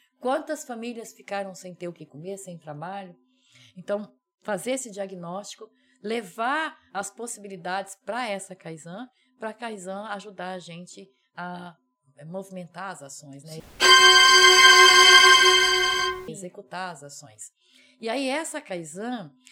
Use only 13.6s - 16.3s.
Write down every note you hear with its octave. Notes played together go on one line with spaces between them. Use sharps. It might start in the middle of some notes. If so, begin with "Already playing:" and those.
F#4 C6 G6